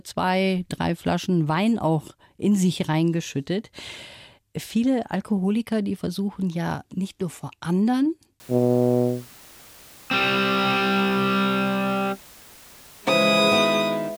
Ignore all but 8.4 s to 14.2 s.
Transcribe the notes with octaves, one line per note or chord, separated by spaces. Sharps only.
B2
G3 C4
C#3 E3 F3 G#3 E4 B4 D#6
D#3 B3 F#4